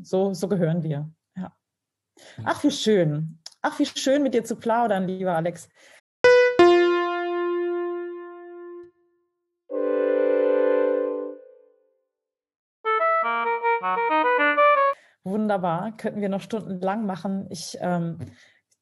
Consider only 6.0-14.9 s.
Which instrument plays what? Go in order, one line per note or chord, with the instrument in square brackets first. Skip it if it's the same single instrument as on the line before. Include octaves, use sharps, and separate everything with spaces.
[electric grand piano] B4
F4
[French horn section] D4 G4 A4 B4 C5
[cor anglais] A4
E5
A#3
A#4
A#4
F#3
A#4
D#4
B4
D4
D5
C#5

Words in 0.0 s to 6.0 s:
So, so gehören wir. Ja. Ach, wie schön. Ach, wie schön mit dir zu plaudern, lieber Alex.